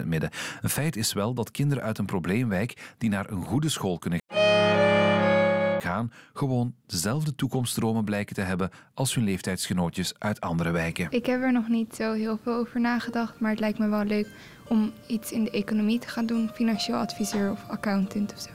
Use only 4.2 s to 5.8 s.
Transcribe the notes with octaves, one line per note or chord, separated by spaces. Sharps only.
G#2 F3 G#3 D#5
D5
C#5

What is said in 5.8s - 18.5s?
gaan, gewoon dezelfde toekomststromen blijken te hebben als hun leeftijdsgenootjes uit andere wijken. Ik heb er nog niet zo heel veel over nagedacht, maar het lijkt me wel leuk om iets in de economie te gaan doen, financieel adviseur of accountant of zo.